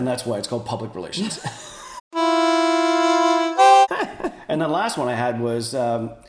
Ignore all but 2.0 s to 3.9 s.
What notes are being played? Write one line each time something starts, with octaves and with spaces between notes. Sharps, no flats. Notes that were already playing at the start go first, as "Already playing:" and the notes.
E4 F4
G4 C5 G5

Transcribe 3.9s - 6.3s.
and the last one I had was um,